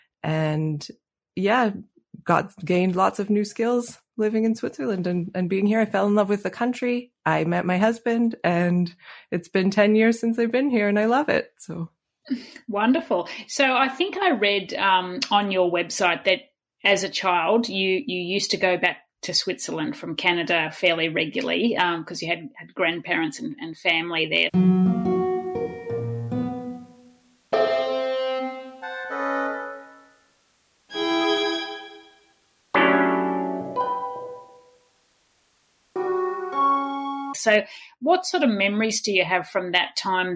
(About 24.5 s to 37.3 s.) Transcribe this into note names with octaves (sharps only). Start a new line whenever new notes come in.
F#3
A#3
F#4
A#4
A#2
B3
C4 A4 E5
C5 F#5 A5
C#4 A4 B4 D#5
E4 G#4 G5 G#6
F#3 A3 C#4 D4 E4 G4
B4 G5
G3 F#4
C#4 C#6